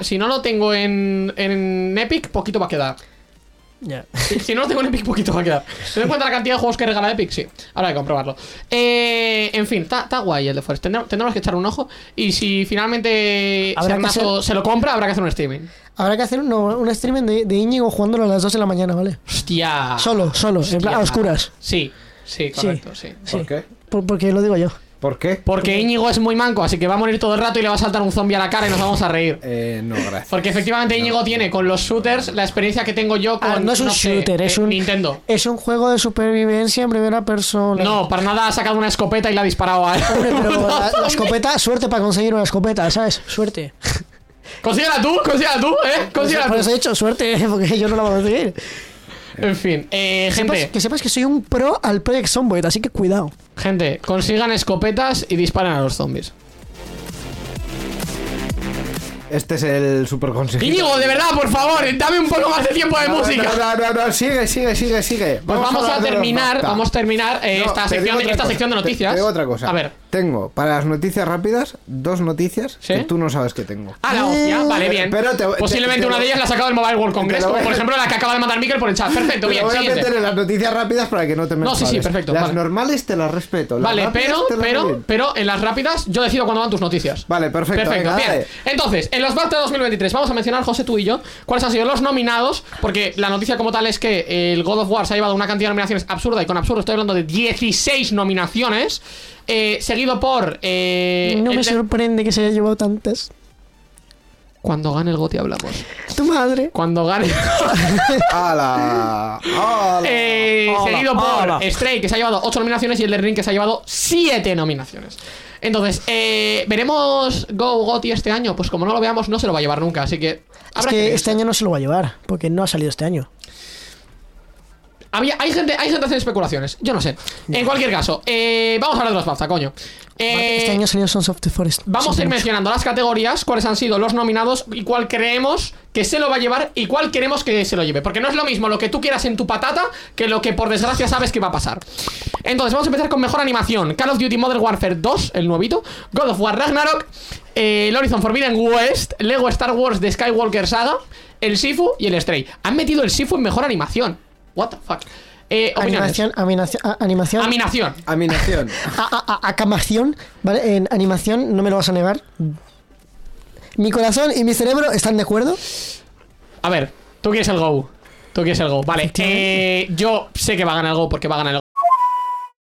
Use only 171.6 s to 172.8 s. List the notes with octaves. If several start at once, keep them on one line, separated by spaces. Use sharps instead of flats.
C#6
F5
C6
B5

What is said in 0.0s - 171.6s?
Si no lo tengo en, en Epic, poquito va a quedar. Ya. Si, si no lo tengo en Epic, poquito va a quedar. ¿Te das cuenta la cantidad de juegos que regala Epic? Sí. Ahora hay que comprobarlo. Eh, en fin, está está guay el de Forest. Tendremos, tendremos que echar un ojo. Y si finalmente hacer- se lo compra, habrá que hacer un streaming. Habrá que hacer uno- un streaming de, de Íñigo jugándolo a las 2 de la mañana, ¿vale? Hostia. Solo, solo, en plan, a Hostia. oscuras. Sí, sí, correcto, sí. Sí. ¿Por qué? Por- porque lo digo yo. ¿Por qué? Porque Íñigo es muy manco, así que va a morir todo el rato y le va a saltar un zombie a la cara y nos vamos a reír. Eh, no, gracias. Porque efectivamente Íñigo tiene con los shooters la experiencia que tengo yo con Ah, no es un shooter, es eh, un Nintendo. Es un juego de supervivencia en primera persona. No, para nada ha sacado una escopeta y la ha disparado a él. Hombre, pero la, la escopeta, suerte para conseguir una escopeta, ¿sabes? Suerte. Consíguela tú, consíguela tú, eh. Consíguela Por eso tú. he dicho suerte, porque yo no la voy a conseguir. En fin, eh, Sepas- gente, que sepas que soy un pro al Project Zomboid, así que cuidado. gente, consigan escopetas y disparen a los zombies. Este es el super consejito. Íñigo, de verdad, por favor, dame un poco más de tiempo de No, música. No, no, no, no, sigue, sigue, sigue, sigue. Pues vamos, a hablar de los terminar, vamos a terminar eh, No, esta, te sección, otra esta cosa, sección de te- noticias. Te digo otra cosa. A ver. Tengo para las noticias rápidas dos noticias ¿Sí? que tú no sabes que tengo. Ah, la hostia, vale, bien. Pero te- Posiblemente te- te una de ellas la ha sacado del Mobile World Congress, como por ejemplo la que acaba de mandar Mikel por el chat. Perfecto, bien, voy a meter en las noticias rápidas para que no te me No, sí, sí, perfecto, Las vale. normales te las respeto. las Vale, pero, pero, pero en las rápidas yo decido cuándo van tus noticias. Vale, perfecto, Perfecto, venga, bien. dale. Entonces, en los BAFTA 2023 vamos a mencionar, José, tú y yo, cuáles han sido los nominados, porque la noticia como tal es que el God of War se ha llevado una cantidad de nominaciones absurda, y con absurdo estoy hablando de 16 nominaciones, eh, seguido por... eh, no me sorprende que se haya llevado tantas. Cuando gane el GOTY hablamos. Tu madre. Cuando gane... ¡Hala! ¡Hala! Eh, Hola, seguido por. Stray, que se ha llevado 8 nominaciones, y el de Ring, que se ha llevado 7 nominaciones. Entonces, eh, ¿veremos Go Gotti este año? Pues como no lo veamos, no se lo va a llevar nunca, así que... Es que este año no se lo va a llevar, porque no ha salido este año. Había, hay gente, hay gente haciendo especulaciones, yo no sé. En cualquier caso, eh, vamos a hablar de los BAFTA, coño. Eh, este año salió Sons of the Forest. Vamos a ir mencionando las categorías, cuáles han sido los nominados y cuál creemos que se lo va a llevar y cuál queremos que se lo lleve. Porque no es lo mismo lo que tú quieras en tu patata que lo que por desgracia sabes que va a pasar. Entonces, vamos a empezar con mejor animación: Call of Duty Modern Warfare 2, el nuevito, God of War Ragnarok, eh, el Horizon Forbidden West, Lego Star Wars The Skywalker Saga, el Sifu y el Stray. Han metido el Sifu en mejor animación. What the fuck. Eh. Animación, animación, animación, Animación. Aminación. a- a- a- acamación, ¿vale? En animación, no me lo vas a negar. Mi corazón y mi cerebro están de acuerdo. A ver, tú quieres el Go. Tú quieres el Go. Vale, eh, yo sé que va a ganar el Go porque va a ganar el